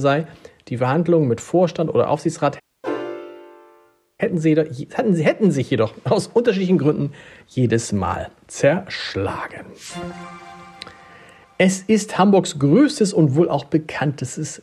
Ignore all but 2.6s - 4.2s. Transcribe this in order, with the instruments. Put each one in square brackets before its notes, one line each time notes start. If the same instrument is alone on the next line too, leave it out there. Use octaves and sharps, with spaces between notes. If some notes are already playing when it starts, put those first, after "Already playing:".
[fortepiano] D4 F4 G4 A4 B4 C5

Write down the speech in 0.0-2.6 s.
sei. Die Verhandlungen mit Vorstand oder Aufsichtsrat